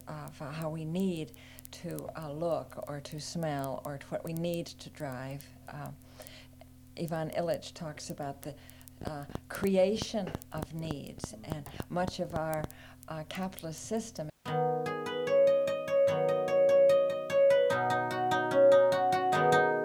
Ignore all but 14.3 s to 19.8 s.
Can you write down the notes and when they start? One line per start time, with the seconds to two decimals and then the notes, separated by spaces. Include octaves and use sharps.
14.45 D#3 B3
14.86 G#4
15.06 B4
15.27 C#5
15.47 D#5
15.67 D#5
15.88 C#5
16.07 D#3 F#3 B3 C#5
16.28 D#5
16.48 C#5
16.69 C#5
16.89 D#5
17.10 D#5
17.30 C#5
17.50 B4
17.70 B2 B3 D#4
17.90 D#4
18.11 F#4
18.31 D#4
18.51 C#4
18.72 D#4
18.92 F#4
19.12 F#4
19.32 D#3 G#3 B3 D#4
19.52 D#4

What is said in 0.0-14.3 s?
of uh, how we need to uh, look or to smell or to what we need to drive. Ivan Illich talks about the uh, creation of needs, and much of our uh, capitalist system